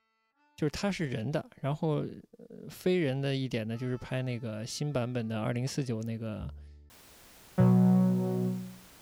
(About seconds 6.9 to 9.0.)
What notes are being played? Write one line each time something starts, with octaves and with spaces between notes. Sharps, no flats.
B2 F#3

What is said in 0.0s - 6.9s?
就是他是人的，然后、呃非人的一点呢，就是拍那个新版本的二零四九那个